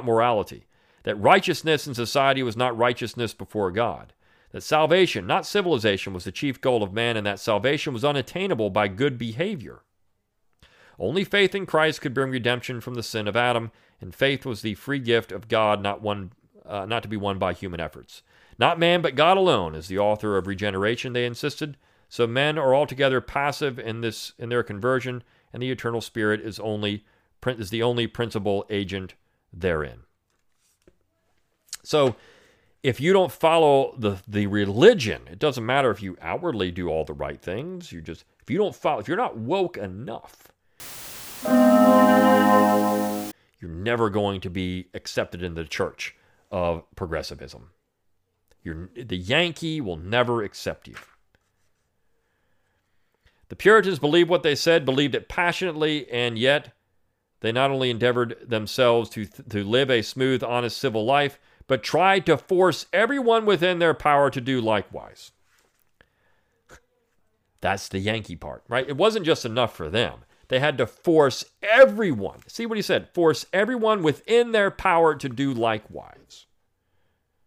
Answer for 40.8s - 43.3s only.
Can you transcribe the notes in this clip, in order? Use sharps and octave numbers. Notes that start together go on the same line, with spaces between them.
G#2 B3 C4 D#5